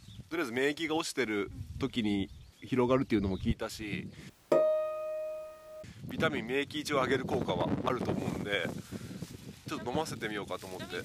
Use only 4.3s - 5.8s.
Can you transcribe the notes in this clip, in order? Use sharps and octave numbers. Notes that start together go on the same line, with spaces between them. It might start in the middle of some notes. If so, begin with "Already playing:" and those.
D#5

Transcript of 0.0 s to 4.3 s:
とりあえず免疫が落ちてる時に広がるっていうのも聞いたし